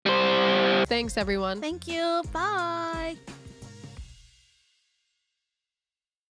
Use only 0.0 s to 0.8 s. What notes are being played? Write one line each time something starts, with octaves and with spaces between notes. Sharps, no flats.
G3 C5